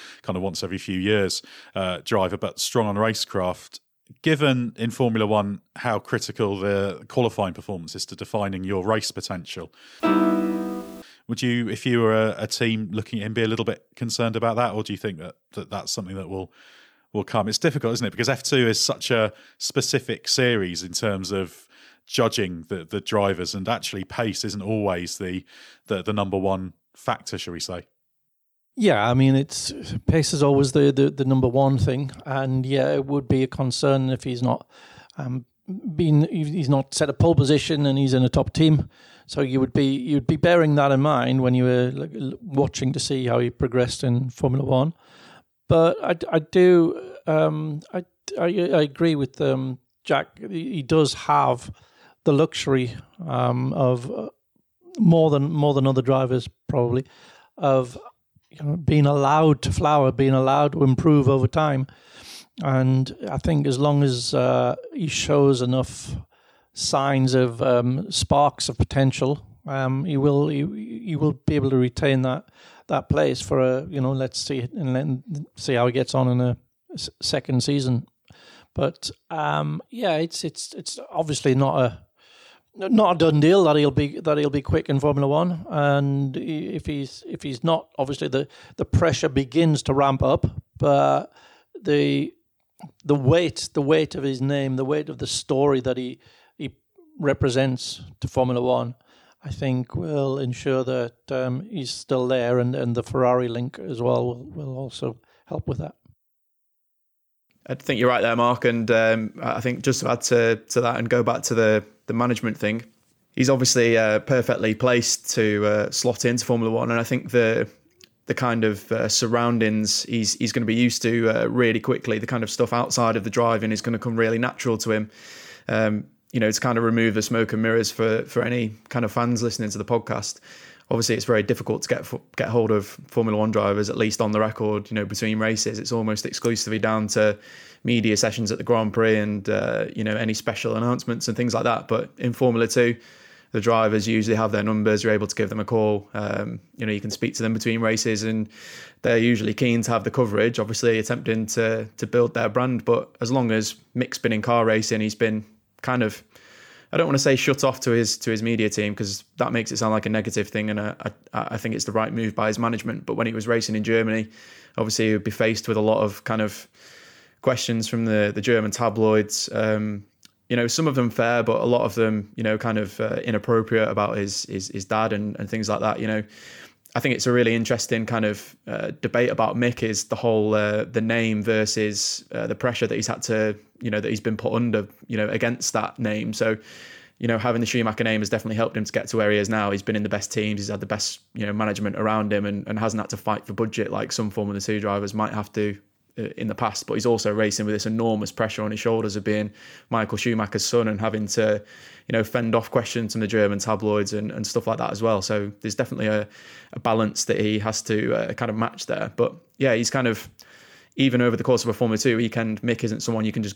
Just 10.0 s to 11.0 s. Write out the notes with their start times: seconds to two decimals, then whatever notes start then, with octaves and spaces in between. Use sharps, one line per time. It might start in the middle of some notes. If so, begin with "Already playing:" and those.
10.03 G3 B3 D#4 E4 E5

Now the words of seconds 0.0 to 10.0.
kind of once every few years uh, driver, but strong on racecraft. Given in Formula One how critical the qualifying performance is to defining your race potential,